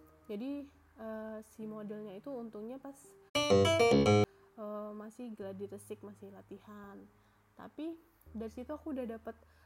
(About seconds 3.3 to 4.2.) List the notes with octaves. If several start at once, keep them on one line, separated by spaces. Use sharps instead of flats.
D4
G2
E4
A#3
C#2
G#2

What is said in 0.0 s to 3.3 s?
Jadi uh, si modelnya itu untungnya pas